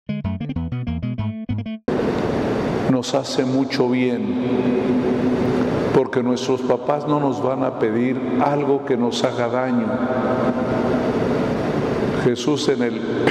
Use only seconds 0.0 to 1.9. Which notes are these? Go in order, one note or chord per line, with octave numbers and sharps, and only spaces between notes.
D3 G#3
F#2 A3
D3 A#3
C4
E2 B3
B2 B3
E2 A#3
B2 G#3
G#2 A3
G#2 B3
A#3
A3